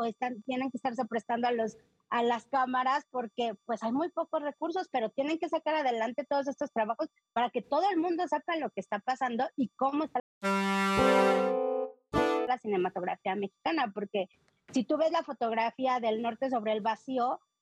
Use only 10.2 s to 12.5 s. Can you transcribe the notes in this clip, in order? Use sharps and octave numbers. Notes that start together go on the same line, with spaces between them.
G3
B3 C4 A4
B3 D4 E4 A4